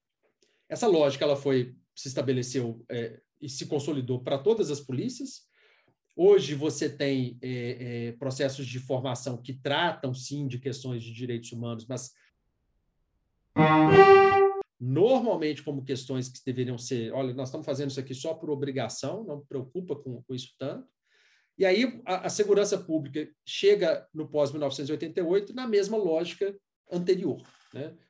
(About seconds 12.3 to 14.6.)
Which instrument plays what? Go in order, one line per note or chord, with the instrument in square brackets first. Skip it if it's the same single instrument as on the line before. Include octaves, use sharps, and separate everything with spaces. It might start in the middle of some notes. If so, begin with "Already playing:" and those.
[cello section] D#3
G4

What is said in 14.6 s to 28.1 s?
normalmente como questões que deveriam ser, olha, nós estamos fazendo isso aqui só por obrigação, não preocupa com, com isso tanto. E aí a, a segurança pública chega no pós-1988 na mesma lógica anterior, né?